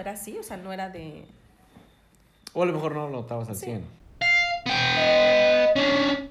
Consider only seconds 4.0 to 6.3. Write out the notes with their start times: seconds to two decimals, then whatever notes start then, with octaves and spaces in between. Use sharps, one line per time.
4.22 F5
4.66 B3 G5
4.98 D#5
5.76 C#4 D4 C#5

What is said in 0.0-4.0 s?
era así, o sea, no era de... O a lo mejor no lo notabas al Sí. 100.